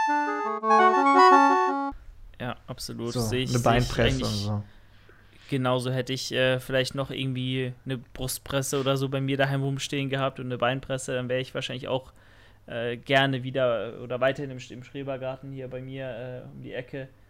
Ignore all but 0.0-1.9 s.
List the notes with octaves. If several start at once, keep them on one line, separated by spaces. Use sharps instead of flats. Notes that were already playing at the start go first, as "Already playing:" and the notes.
Already playing: A5
D4
G#4
A3
A3
G#5
F#4 F#5
C#4 A5
C#6
F#4 B5
C#4 A5
F#4
C#4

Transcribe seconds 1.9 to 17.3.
Ja, absolut. So, ich. Eine Beinpresse und so. Genauso hätte ich äh, vielleicht noch irgendwie eine Brustpresse oder so bei mir daheim rumstehen gehabt und eine Beinpresse, dann wäre ich wahrscheinlich auch äh, gerne wieder oder weiterhin im, im Schrebergarten hier bei mir äh, um die Ecke